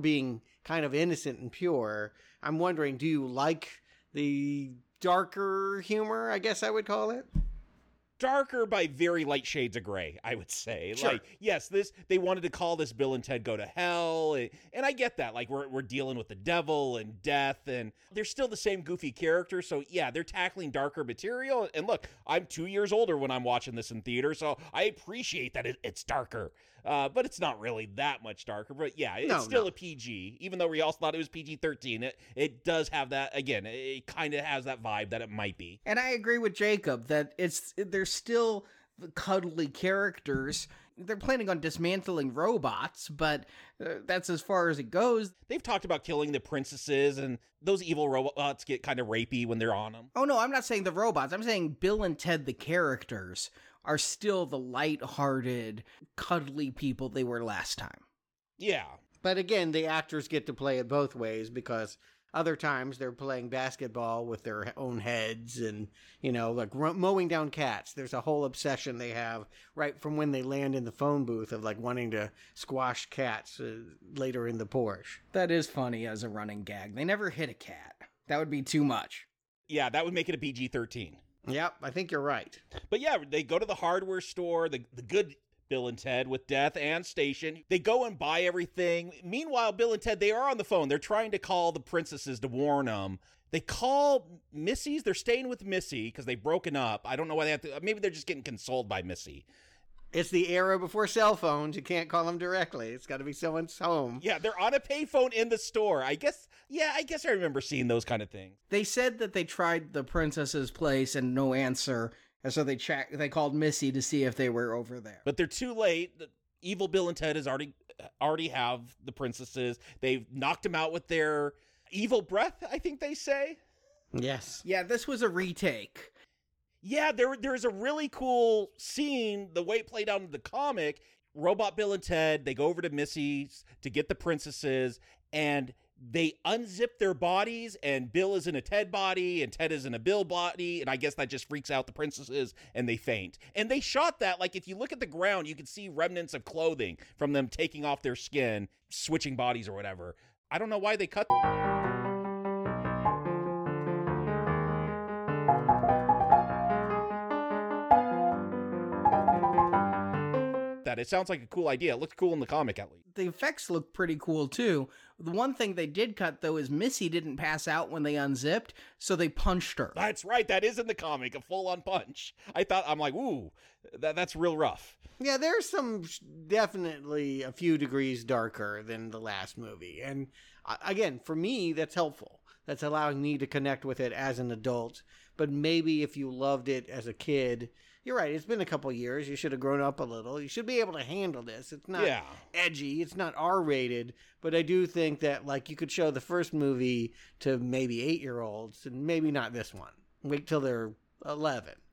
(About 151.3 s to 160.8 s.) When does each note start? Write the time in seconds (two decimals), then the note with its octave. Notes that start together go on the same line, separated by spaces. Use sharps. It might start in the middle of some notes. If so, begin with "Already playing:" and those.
Already playing: G5 B5
151.43 G#1
151.64 G3
151.84 B2
152.04 G3
152.24 G3
152.45 G3
152.65 B1
152.85 B1
153.05 D3 G#5 C6
153.25 F3
153.46 F3
153.66 D3
153.87 F3
154.07 D2
154.27 G#3
154.47 D#2
154.67 G#3
154.87 G#3
155.08 G#3
155.28 D3
155.48 B2 F5 G#5
155.68 B1 F5 G#5
155.83 F5
155.88 B3 D#5 G5
156.09 B1 G#5
156.20 G5
156.30 B1 F5 G#5
156.49 B1
156.70 G#3
156.90 G#4
157.10 G#3
157.30 D4
157.50 G#3
157.71 D4
157.91 B3 F5 G#5
158.11 F3
158.32 G2
158.52 B3
158.72 F3
158.92 G2
159.05 G#5
159.12 G2 D#5 G5
159.27 F5 G#5
159.33 F3
159.43 G5 B5
159.53 F3 G#5 C6
159.73 G2 G5 B5
159.93 G2
160.13 D3
160.34 C4
160.54 C4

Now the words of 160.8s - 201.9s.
that. It sounds like a cool idea. It looked cool in the comic, at least. The effects look pretty cool too. The one thing they did cut though is Missy didn't pass out when they unzipped, so they punched her. That's right. That is in the comic, a full on punch. I thought, I'm like, ooh, that, that's real rough. Yeah, there's some definitely a few degrees darker than the last movie. And uh, again, for me, that's helpful. That's allowing me to connect with it as an adult. But maybe if you loved it as a kid, you're right. It's been a couple years. You should have grown up a little. You should be able to handle this. It's not Yeah. edgy. It's not R rated. But I do think that like you could show the first movie to maybe eight year olds and maybe not this one. Wait till they're 11.